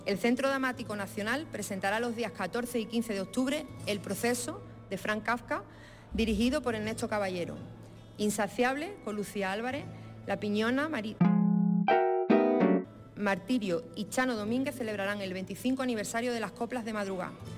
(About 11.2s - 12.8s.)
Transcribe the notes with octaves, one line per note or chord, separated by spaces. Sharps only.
F3 G#3
F#4 A#4 E5 G5
A3 B3 D#4 G4 A#4 E5
F#3 G3 A3 A#3 C#4 D4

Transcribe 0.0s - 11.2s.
El Centro Dramático Nacional presentará los días 14 y 15 de octubre El proceso de Frank Kafka, dirigido por Ernesto Caballero. Insaciable, con Lucía Álvarez, La Piñona,